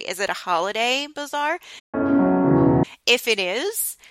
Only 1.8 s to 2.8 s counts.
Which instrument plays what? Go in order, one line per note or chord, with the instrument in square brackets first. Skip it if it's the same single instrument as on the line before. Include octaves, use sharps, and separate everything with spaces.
[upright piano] C#2 B2 A3 E4 [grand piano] C#4
[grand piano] F#3
[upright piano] E2 E3 B3 E4 [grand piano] C#3
[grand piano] B2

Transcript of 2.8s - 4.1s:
If it is,